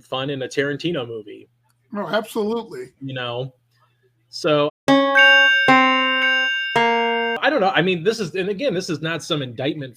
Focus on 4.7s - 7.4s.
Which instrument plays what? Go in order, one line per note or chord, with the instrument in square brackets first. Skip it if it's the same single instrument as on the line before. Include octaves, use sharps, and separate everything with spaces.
[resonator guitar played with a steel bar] C#4
[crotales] G6 C#7 F7
[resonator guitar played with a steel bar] C4
[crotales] G6 C#7 F7
[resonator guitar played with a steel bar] A#3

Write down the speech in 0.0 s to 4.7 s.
fun in a Tarantino movie. Oh, absolutely. You know, so